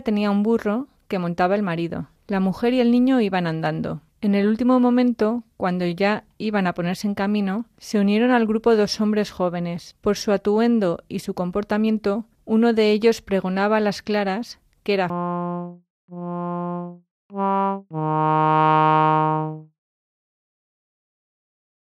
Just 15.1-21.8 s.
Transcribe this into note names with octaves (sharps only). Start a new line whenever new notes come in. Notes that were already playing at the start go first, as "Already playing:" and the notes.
Already playing: F3
F3
G3
D#3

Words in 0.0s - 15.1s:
tenía un burro que montaba el marido. La mujer y el niño iban andando. En el último momento, cuando ya iban a ponerse en camino, se unieron al grupo dos hombres jóvenes. Por su atuendo y su comportamiento, uno de ellos pregonaba a las claras que era